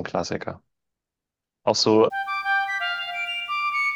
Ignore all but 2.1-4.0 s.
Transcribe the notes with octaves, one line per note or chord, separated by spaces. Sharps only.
G5
D6
G5
B6
F5
D7
F7
D6
C#7